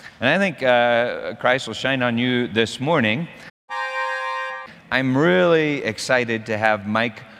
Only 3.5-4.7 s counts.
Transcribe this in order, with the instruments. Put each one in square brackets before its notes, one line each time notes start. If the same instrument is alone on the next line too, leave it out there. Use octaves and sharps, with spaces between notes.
[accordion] C5 G5 G#5 A#5 D6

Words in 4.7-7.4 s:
I'm really excited to have Mike